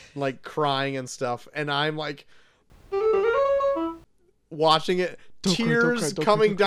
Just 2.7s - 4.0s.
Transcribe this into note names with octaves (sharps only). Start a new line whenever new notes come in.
G4
A4
G4
A#4
C#5
C#5
C#5
E4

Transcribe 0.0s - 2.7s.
like crying and stuff, and I'm like